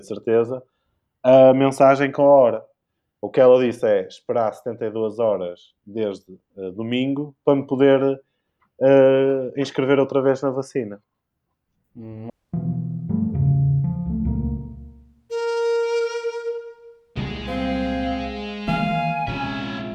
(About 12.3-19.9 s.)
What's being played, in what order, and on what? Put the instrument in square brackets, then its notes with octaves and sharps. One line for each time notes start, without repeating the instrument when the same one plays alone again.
[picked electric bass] B2 E3 F3
G2 F3 G3 A3
E2 G#2 C#3
F3
C#2 A3
C#2 A#2 A3 A#3
[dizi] A#4
[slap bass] C2 A#2 G3 [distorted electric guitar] G#3 G#4
[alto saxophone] C4 [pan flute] F5
[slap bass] D#3 E3 A#3 [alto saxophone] F5 [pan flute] G#5
[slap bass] A#1 C3 G#3 [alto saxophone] C#4 [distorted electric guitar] F4 E5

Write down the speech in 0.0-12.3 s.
de certeza, a mensagem com a hora. O que ela disse é esperar 72 horas desde eh, domingo para me poder eh, inscrever outra vez na vacina. Hum,